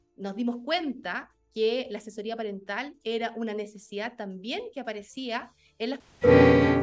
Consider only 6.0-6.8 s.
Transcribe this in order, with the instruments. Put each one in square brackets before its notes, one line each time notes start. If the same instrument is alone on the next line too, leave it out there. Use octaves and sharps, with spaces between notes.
[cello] F2 B2 [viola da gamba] D3 C#4 G4 [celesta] A#4 B4